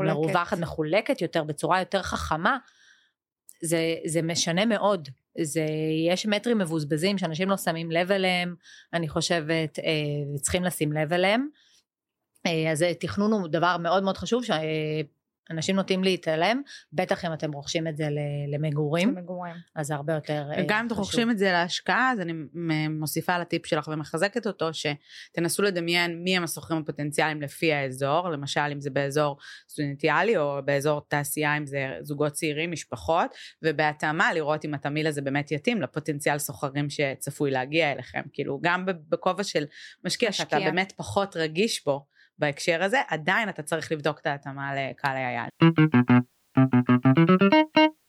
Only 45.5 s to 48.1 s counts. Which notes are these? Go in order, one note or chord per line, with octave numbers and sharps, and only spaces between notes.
E3
D#3
B2
B2
C3
B2
B2
C3
E3
F#3
G3
D#4
D#4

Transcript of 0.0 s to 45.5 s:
מחולקת. מרווחת, מחולקת יותר בצורה יותר חכמה, זה, זה משנה מאוד. זה, יש מטרים מבוזבזים שאנשים לא שמים לב אליהם, אני חושבת, אה, וצריכים לשים לב אליהם. אה, אז תכנון הוא דבר מאוד מאוד חשוב שאנשים נוטים להתעלם, בטח אם אתם רוכשים את זה ל- למגורים, למגורים. אז זה הרבה יותר אה, גם אם אתם חשוב. רוכשים את זה להשקעה, אז אני מוסיפה על הטיפ שלך ומחזקת אותו, שתנסו לדמיין מי הם השוכרים הפוטנציאליים לפי האזור, למשל אם זה באזור סטודנטיאלי או באזור תעשייה, אם זה זוגות צעירים, משפחות, ובהתאמה לראות אם התמהיל הזה באמת יתאים לפוטנציאל סוחרים שצפוי להגיע אליכם, כאילו גם בכובע של משקיע שאתה. באמת פחות רגיש בו. בהקשר הזה, עדיין אתה צריך לבדוק את ההתאמה לקהל היעד.